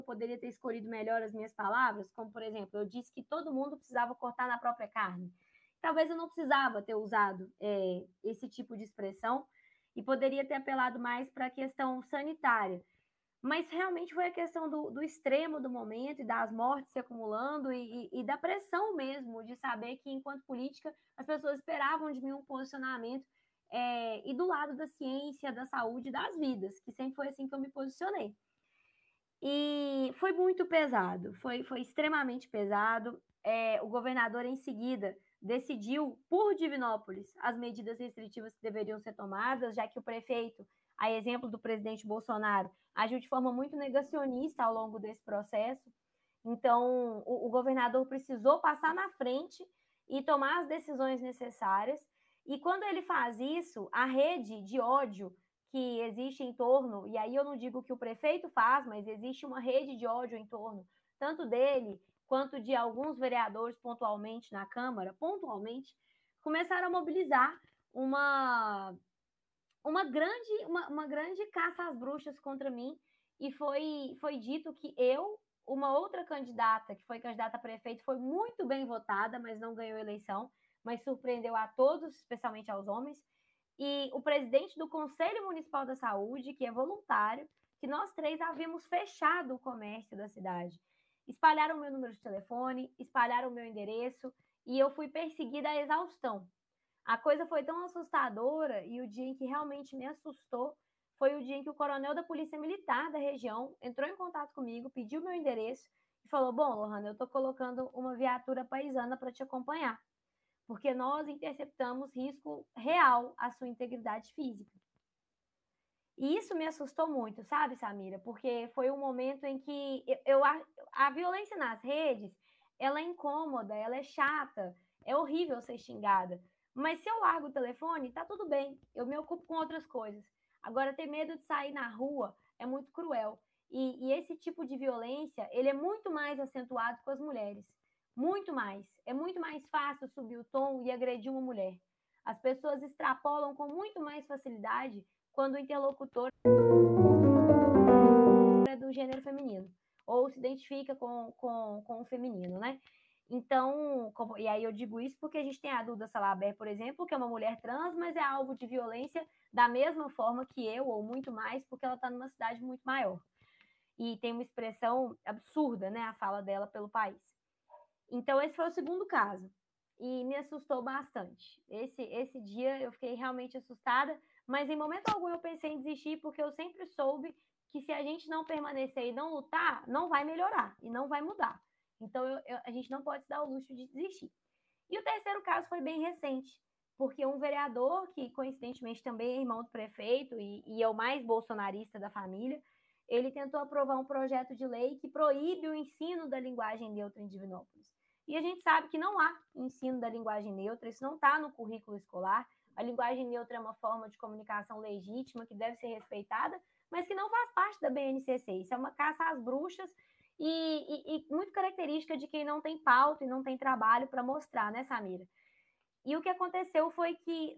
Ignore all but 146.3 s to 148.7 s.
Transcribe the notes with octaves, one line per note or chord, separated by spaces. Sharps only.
A#2 B4
A#4
A3 F4
F4
G#2 F#4
D4
D#4
A3 C#4
D#4
F#2 D4
C#4
G3 C4
B3
A#3
G3